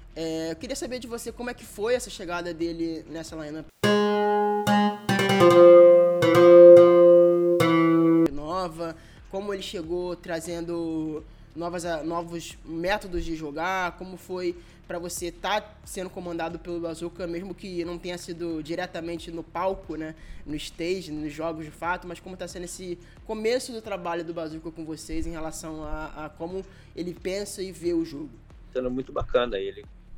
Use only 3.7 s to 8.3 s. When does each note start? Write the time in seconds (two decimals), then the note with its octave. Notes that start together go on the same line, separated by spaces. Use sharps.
3.84 G#3
4.67 G#3
5.09 G3
5.19 G3
5.29 G3
5.40 F3
5.50 F3
6.22 E3
6.35 F3
6.77 F3
7.60 E3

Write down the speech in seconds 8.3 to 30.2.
nova, como ele chegou trazendo novas, novos métodos de jogar, como foi para você estar tá sendo comandado pelo Bazooka, mesmo que não tenha sido diretamente no palco, né, no stage, nos jogos de fato, mas como está sendo esse começo do trabalho do Bazooka com vocês em relação a, a como ele pensa e vê o jogo. Sendo muito bacana, ele